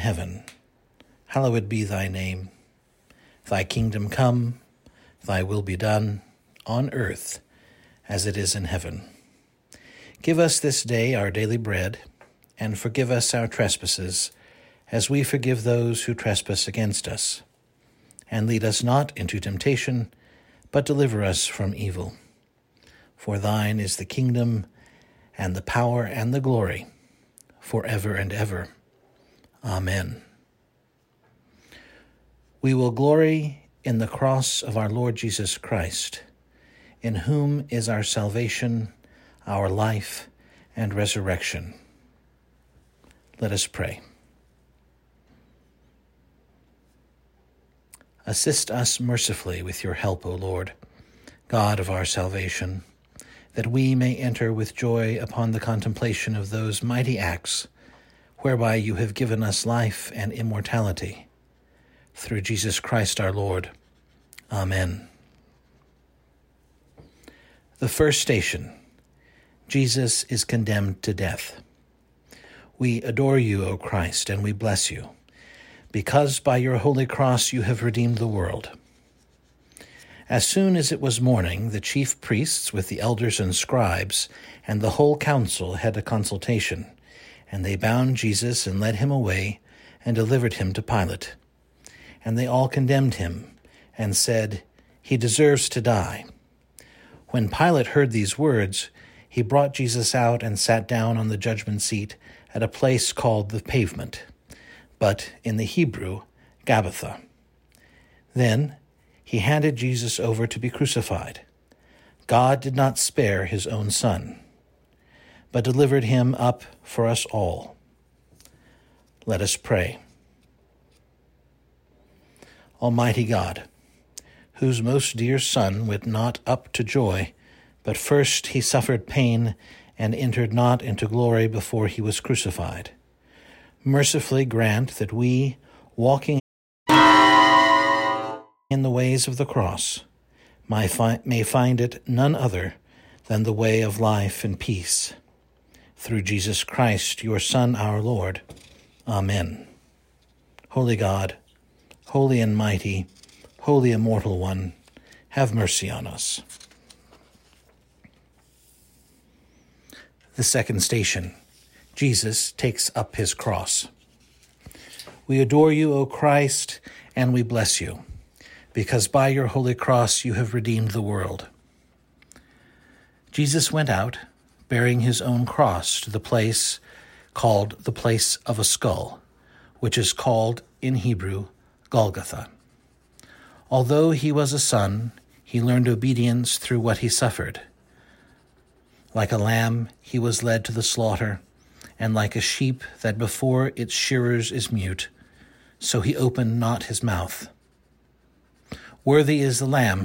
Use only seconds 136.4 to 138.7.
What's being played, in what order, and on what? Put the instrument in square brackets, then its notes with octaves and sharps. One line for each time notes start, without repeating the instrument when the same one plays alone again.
[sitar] A2 C3 [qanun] D#4 E5 [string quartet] B5 C6 A#6